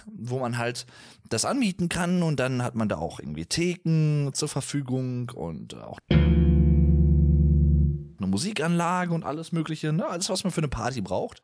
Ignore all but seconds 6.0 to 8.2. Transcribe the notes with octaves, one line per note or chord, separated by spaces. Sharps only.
D2 E3 F3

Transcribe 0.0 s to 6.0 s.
wo man halt das anmieten kann und dann hat man da auch irgendwie Theken zur Verfügung und auch